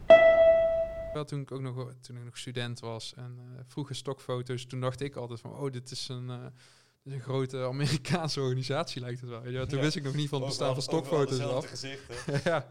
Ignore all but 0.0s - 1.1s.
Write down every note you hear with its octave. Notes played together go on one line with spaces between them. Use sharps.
E5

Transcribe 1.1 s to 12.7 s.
wel toen ik ook nog, toen ik nog student was en uh, vroeger stokfoto's, toen dacht ik altijd van, oh, dit is een, uh, dit is een grote Amerikaanse organisatie lijkt het wel. Ja, toen ja. wist ik nog niet van het bestaan van stokfoto's af. ja.